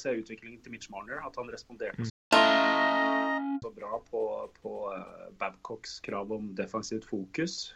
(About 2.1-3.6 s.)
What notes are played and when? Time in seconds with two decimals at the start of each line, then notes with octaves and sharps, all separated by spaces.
2.32 A3 C#4 E4 F4 D#5 A5 A#5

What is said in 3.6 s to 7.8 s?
så bra på, på Babcocks krav om defensivt fokus.